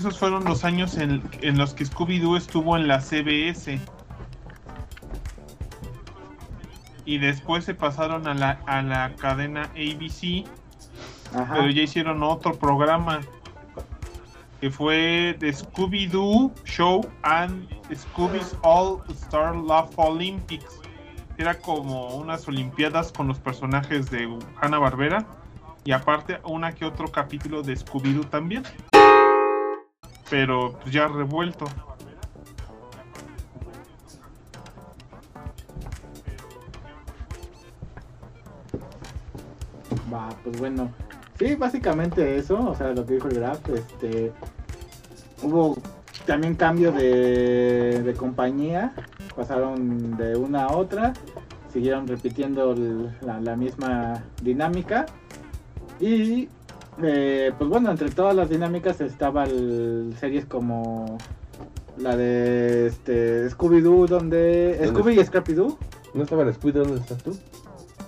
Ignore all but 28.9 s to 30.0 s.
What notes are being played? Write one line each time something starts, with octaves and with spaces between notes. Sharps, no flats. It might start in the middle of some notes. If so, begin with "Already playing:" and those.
D#4 F#4 G#4 A4 C5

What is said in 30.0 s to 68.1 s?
pero pues ya revuelto. Va, pues bueno. Sí, básicamente eso, o sea, lo que dijo el Graf, este hubo también cambio de, de compañía, pasaron de una a otra, siguieron repitiendo la misma dinámica y eh, pues bueno, entre todas las dinámicas estaban series como la de este Scooby-Doo, donde... ¿Dónde? Scooby y Scrappy-Doo. ¿No estaba el Scooby? ¿Dónde estás tú?